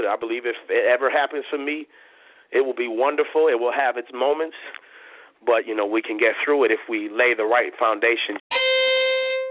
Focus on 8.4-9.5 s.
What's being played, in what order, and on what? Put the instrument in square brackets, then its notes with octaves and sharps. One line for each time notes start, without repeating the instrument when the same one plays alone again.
[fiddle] C5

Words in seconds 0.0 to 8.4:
I believe if it ever happens for me, it will be wonderful. It will have its moments, but you know, we can get through it if we lay the right foundation.